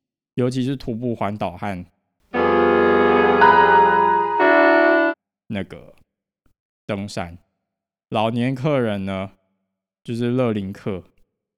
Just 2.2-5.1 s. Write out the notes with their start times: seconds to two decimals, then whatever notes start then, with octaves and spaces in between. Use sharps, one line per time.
2.34 F2 G3 B3 G#4
3.41 A#5 B5 F#6
4.39 D4 E4 F#4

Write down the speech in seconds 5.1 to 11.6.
那个登山。老年客人呢，就是乐龄客，